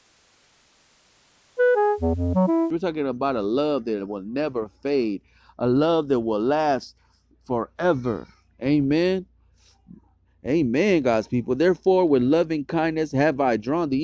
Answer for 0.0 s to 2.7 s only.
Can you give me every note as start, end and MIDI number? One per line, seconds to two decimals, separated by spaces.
1.59 1.75 71
1.76 1.93 68
2.00 2.14 40
2.15 2.34 41
2.35 2.45 54
2.48 2.66 64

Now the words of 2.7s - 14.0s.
We're talking about a love that will never fade. A love that will last forever. Amen. Amen, God's people. Therefore, with loving kindness have I drawn thee.